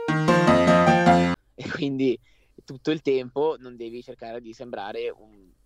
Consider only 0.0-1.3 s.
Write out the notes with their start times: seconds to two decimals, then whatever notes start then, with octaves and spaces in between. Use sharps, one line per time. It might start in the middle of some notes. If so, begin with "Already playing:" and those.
Already playing: A#4
0.08 D#3
0.28 F3 C5
0.47 F2 D#5
0.67 F3 D#5
0.87 F3 G5
1.06 F2 F5